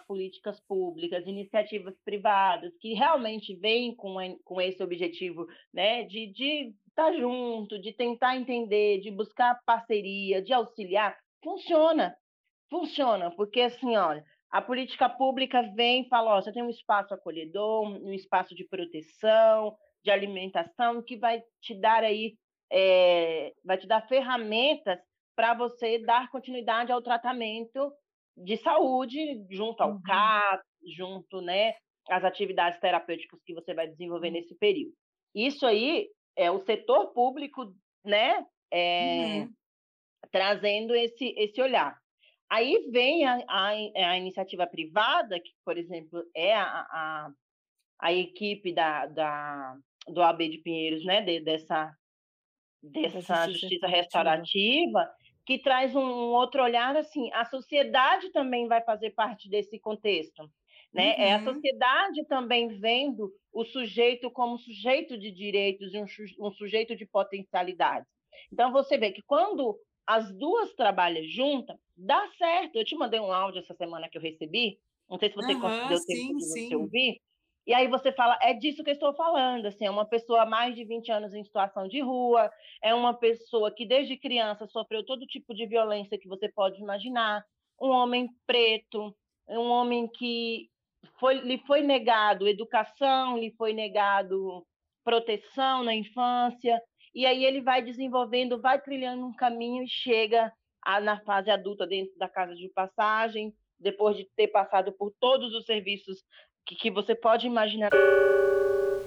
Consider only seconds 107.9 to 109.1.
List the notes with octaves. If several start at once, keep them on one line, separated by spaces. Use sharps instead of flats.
G4 G#4 C#5 D5 F#6